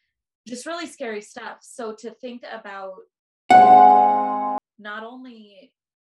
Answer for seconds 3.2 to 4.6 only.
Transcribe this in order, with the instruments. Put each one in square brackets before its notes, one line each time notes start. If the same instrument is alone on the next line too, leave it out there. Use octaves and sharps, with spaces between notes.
[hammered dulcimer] G#3 C4 [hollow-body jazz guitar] F#5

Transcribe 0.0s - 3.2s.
just really scary stuff. So to think about